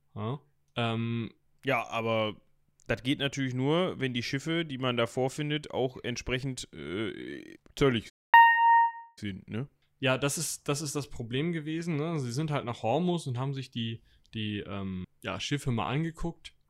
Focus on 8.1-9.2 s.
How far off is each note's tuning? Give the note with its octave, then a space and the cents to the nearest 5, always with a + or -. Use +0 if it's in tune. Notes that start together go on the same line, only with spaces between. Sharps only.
A#5 -10